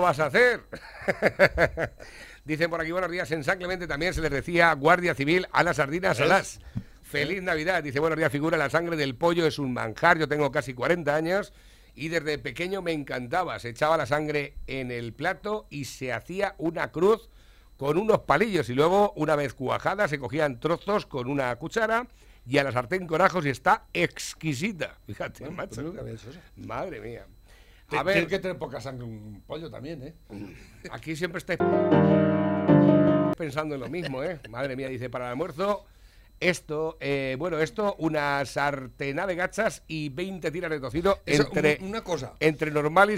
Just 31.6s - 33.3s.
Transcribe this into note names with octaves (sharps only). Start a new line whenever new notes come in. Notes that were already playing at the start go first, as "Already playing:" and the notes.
Already playing: G2 F3 F4 G4 A4
D#4
G2 D#3 D4
D#4
G2 D3 F3 D4
D#4
D#4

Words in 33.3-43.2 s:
pensando en lo mismo, ¿eh? Madre mía, dice, para el almuerzo, esto, eh, bueno, esto, una sartena de gachas y 20 tiras de tocino Eso, entre, un- una cosa. entre normal y